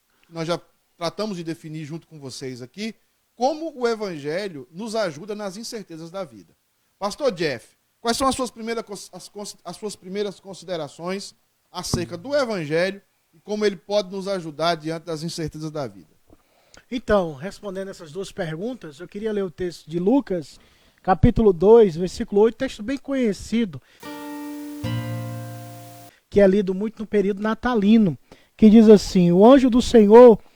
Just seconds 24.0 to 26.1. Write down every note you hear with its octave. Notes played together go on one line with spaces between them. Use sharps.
D4 A#4
A#2 F3 B5